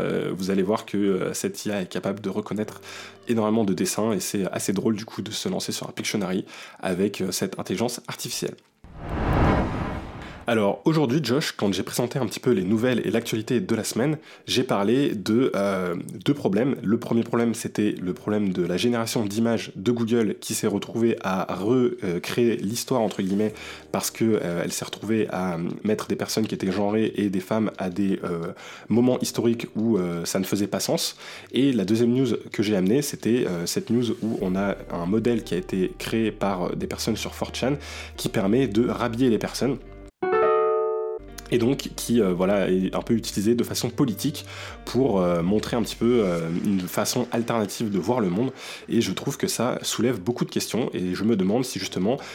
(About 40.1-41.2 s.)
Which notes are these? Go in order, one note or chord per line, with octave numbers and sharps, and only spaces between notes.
F#4
A4
D#5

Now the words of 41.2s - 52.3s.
et donc qui euh, voilà est un peu utilisé de façon politique pour euh, montrer un petit peu euh, une façon alternative de voir le monde. Et je trouve que ça soulève beaucoup de questions. Et je me demande si justement